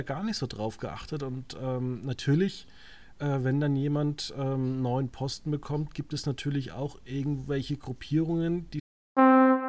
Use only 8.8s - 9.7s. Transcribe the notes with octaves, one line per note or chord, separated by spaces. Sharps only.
C4